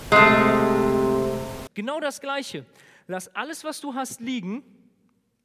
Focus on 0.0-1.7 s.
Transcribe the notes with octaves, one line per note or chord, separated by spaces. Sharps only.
C3 G#3 A3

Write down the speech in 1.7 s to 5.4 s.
Genau das Gleiche. Lass alles, was du hast, liegen